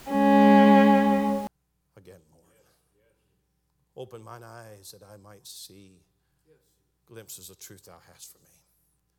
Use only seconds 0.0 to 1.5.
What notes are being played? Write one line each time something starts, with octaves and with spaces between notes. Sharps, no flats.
G#3 C#4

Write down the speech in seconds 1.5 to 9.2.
again, Lord. Open mine eyes that I might see glimpses of truth thou hast for me.